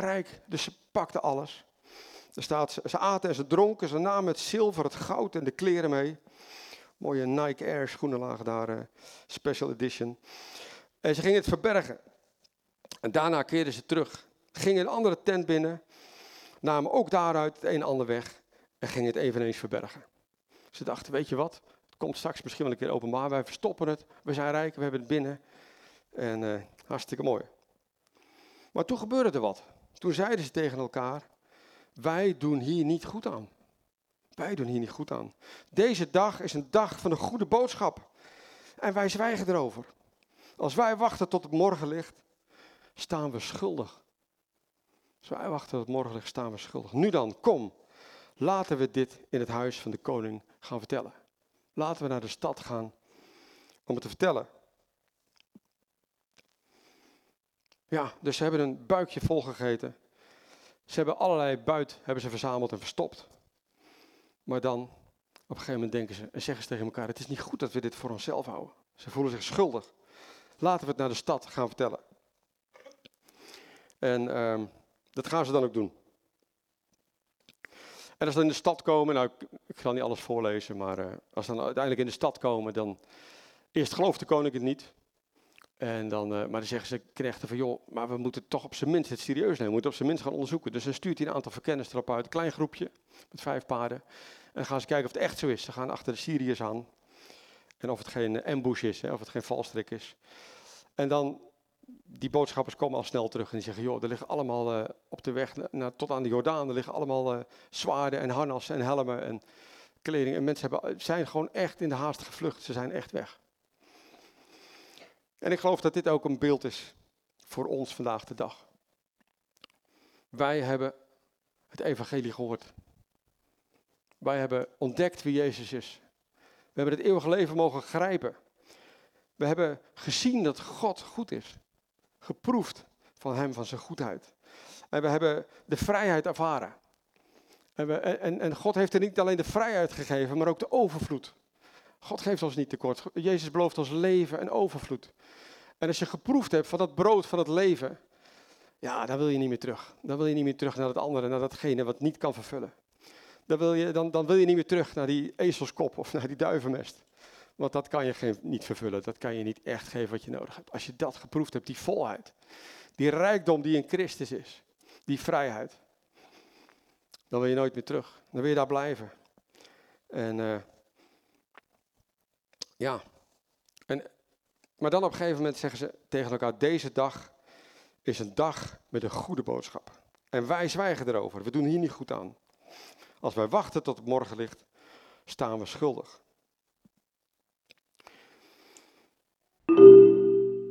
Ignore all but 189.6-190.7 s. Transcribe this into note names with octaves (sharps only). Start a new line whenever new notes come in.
E4
B2 G3 B3 D4 G4